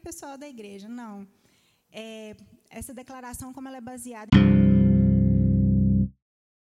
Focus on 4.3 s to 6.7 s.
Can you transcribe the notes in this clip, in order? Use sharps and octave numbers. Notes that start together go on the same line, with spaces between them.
C2 G2 F3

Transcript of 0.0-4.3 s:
o pessoal da igreja. Não. É, essa declaração, como ela é baseada